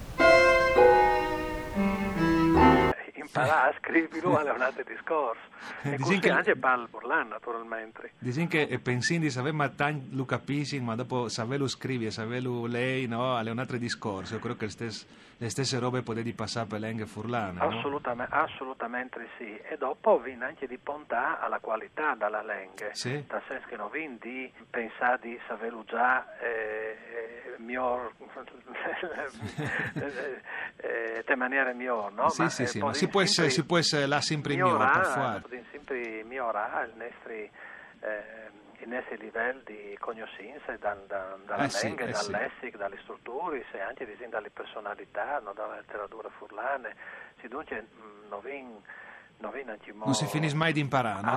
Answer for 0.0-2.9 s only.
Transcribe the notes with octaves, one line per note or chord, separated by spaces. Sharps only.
F4 C5 C#5 E5
D#4 F#4 B4 G#5
G3 A3
E3 E4
D#2 C4 F#4 A5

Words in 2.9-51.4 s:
imparare a scriverlo è un altro discorso. E così che... anche parla burlan, naturalmente. Dicono che pensando di sapere ma tanto lo capisci, ma dopo saperlo scrivere, saperlo lei, no, è un altro discorso. Io credo che le stesse, le stesse robe potevi passare per lingue furlane. Assolutamente, no? assolutamente sì. E dopo viene anche di pontare alla qualità della lingua. Sì. Nel senso che non viene di pensare di saperlo già eh, eh, miglior eh, in maniera migliore, no? Sì, ma, sì, sì, ma si può, essere, si può essere là sempre migliore per fare. sempre migliorare il nostro, eh, il nostro livello di conoscenza da, da, dalla eh lingua, eh dal lessico, dalle strutture, e anche dalle personalità, no? dalla letteratura furlane. Si dunque mm, non viene non si finisce mai di imparare, no?